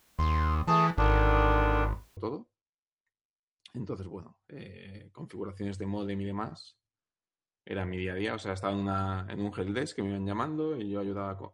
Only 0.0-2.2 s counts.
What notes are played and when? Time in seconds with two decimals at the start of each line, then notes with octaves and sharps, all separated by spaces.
0.19 D#2 C6
0.68 E3 A3 G#4 A5
0.98 G#1 D3 D#3 D4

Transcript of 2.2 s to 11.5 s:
todo. Entonces, bueno, eh, configuraciones de modem y demás. Era mi día a día. O sea, estaba en, en un helpdesk que me iban llamando y yo ayudaba